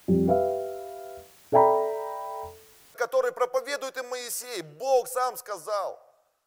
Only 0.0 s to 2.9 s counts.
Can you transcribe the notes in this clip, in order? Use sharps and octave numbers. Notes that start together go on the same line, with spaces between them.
F2 G3
G4 B4 E5 F5
A4 D5 E5 G5 A#5 B5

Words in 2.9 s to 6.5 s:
которой проповедует им Моисей. Бог сам сказал.